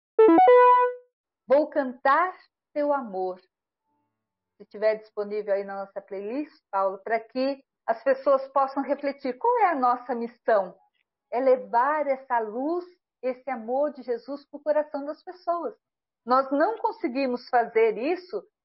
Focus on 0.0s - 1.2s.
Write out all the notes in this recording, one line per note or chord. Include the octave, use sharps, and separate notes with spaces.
A4
E4
F#5
B4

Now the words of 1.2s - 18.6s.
Vou cantar teu amor. Se estiver disponível aí na nossa playlist, Paulo, para que as pessoas possam refletir qual é a nossa missão. É levar essa luz, esse amor de Jesus para o coração das pessoas. Nós não conseguimos fazer isso